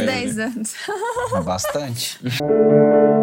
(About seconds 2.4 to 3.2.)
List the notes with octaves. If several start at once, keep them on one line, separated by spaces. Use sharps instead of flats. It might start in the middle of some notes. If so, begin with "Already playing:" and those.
Already playing: D3
A3
D3
A3